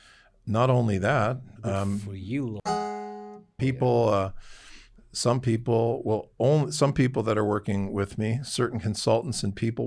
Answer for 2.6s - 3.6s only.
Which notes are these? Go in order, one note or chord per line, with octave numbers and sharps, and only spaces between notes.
G#3 G#4 F#5